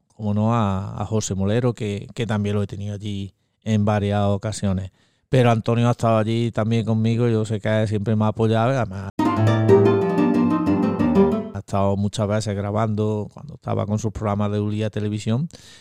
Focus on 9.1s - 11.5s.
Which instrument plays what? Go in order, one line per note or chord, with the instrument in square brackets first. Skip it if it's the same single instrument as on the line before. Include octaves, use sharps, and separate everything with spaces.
[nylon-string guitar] D#4
D4 F4
A2
A#4 D5
G2 G4 A#4
F4 A4
F3
D#4
A#3 D4
F3 A#3 D4
C4 D#4
G2 A#3 D4
A3 C4
D#2 A#3 D4
G3 A#3
A3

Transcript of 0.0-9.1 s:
como no, a, José Molero, que, que también lo he tenido allí en varias ocasiones. Pero Antonio ha estado allí también conmigo, yo sé que siempre me ha apoyado, además